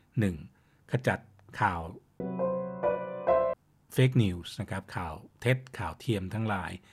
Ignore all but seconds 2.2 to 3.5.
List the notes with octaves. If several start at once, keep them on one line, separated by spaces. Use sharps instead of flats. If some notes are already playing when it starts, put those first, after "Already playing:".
Already playing: C3 F#3 B4
C5
B4 D5
C5 E5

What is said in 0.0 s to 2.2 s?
1. ขจัดข่าว